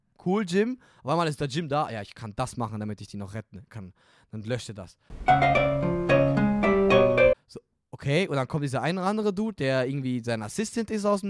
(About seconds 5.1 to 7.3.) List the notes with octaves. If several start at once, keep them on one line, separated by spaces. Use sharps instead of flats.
C#3 E5 F#5
D#5 F5
C#3 D5 E5
F3
C#3 C#5 D#5
G#3
G3 D5 E5
B2 C#5 D#5
C5 D5